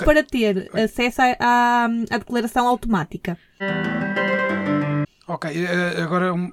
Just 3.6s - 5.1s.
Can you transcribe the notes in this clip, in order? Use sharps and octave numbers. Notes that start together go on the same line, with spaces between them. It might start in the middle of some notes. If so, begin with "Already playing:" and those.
Already playing: G3
E2
A2
G3
G3 C5
C5
G3
C5
G2 E4
D3 D4
D3